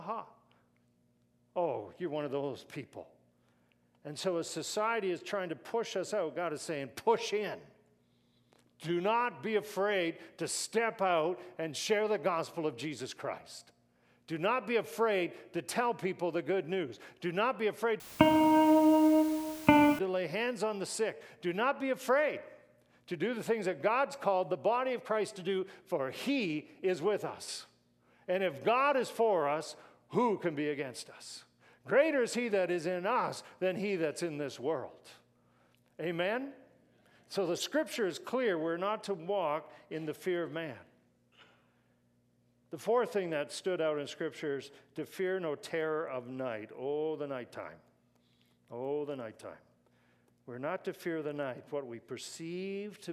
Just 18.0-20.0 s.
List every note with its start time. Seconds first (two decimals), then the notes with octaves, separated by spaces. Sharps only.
18.21 D#4
19.69 D4